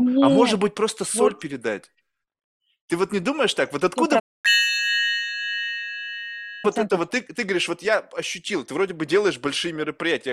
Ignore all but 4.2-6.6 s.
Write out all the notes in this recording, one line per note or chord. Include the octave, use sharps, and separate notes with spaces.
G#6 A#6 E7 F#7